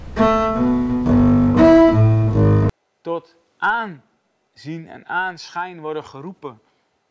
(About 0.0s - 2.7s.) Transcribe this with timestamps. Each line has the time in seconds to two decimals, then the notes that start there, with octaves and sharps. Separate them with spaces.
0.16 A3
0.53 B2
1.06 G1
1.57 E4
1.91 A2
2.31 G#1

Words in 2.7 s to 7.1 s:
tot aanzien en aanschijn worden geroepen.